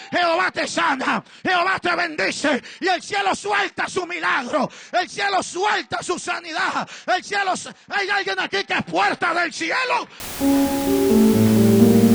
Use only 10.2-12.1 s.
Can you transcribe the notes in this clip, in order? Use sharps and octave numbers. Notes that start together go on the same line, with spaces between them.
C#4
C#4
G4
A3
A2
G3
A#3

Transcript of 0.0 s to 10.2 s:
Jehová te sana, Jehová te bendice. Y el cielo suelta su milagro. El cielo suelta su sanidad. El cielo... Hay alguien aquí que es puerta del cielo.